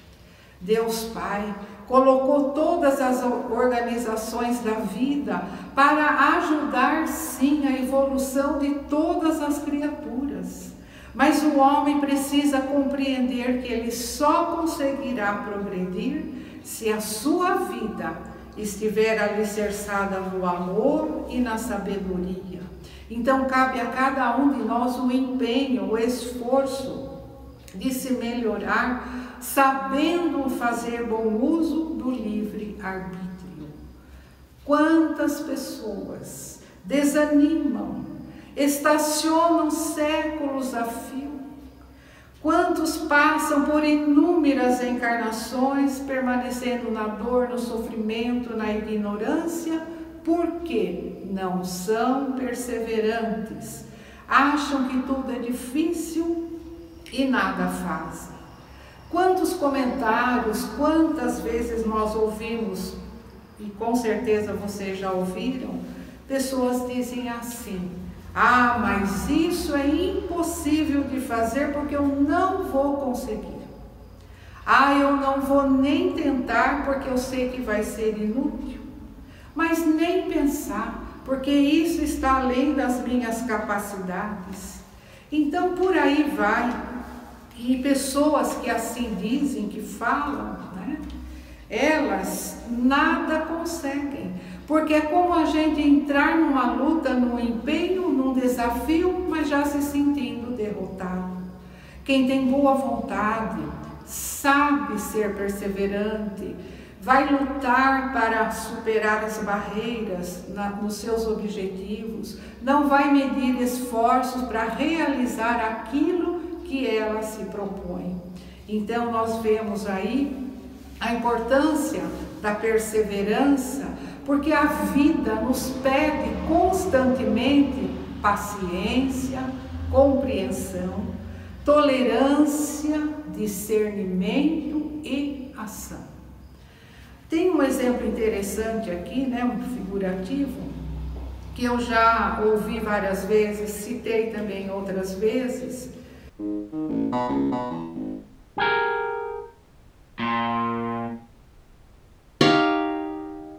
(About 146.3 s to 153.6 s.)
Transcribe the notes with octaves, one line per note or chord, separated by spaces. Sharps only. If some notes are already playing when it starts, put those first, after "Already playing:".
G#2
D#3
A1
B2
C#2
B2
E2
G#1
G4 G#4 A#4
A#2
D#4 G4 C#5 F5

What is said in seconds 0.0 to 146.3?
Deus Pai colocou todas as organizações da vida para ajudar sim a evolução de todas as criaturas. Mas o homem precisa compreender que ele só conseguirá progredir se a sua vida estiver alicerçada no amor e na sabedoria. Então cabe a cada um de nós o empenho, o esforço de se melhorar, sabendo fazer bom uso do livre arbítrio. Quantas pessoas desanimam, estacionam séculos a fio. Quantos passam por inúmeras encarnações, permanecendo na dor, no sofrimento, na ignorância, porque não são perseverantes, acham que tudo é difícil e nada fazem. Quantos comentários, quantas vezes nós ouvimos, e com certeza vocês já ouviram, pessoas dizem assim: ah, mas isso é impossível de fazer porque eu não vou conseguir. Ah, eu não vou nem tentar porque eu sei que vai ser inútil. Mas nem pensar, porque isso está além das minhas capacidades. Então por aí vai. E pessoas que assim dizem, que falam, né? Elas nada conseguem porque é como a gente entrar numa luta, num empenho, num desafio, mas já se sentindo derrotado. Quem tem boa vontade, sabe ser perseverante, vai lutar para superar as barreiras na, nos seus objetivos, não vai medir esforços para realizar aquilo que ela se propõe. Então, nós vemos aí a importância da perseverança porque a vida nos pede constantemente paciência, compreensão, tolerância, discernimento e ação. Tem um exemplo interessante aqui, né, um figurativo, que eu já ouvi várias vezes, citei também outras vezes,